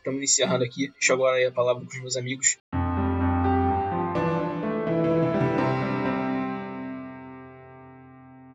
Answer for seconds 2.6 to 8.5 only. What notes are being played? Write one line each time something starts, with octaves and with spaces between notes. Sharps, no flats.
F2 D3
G3
F2
G4
G2
F3
E3 D4
D4
A3
E3 E4
E3
E4
D3
G3
D3
C3 C4
G3
C4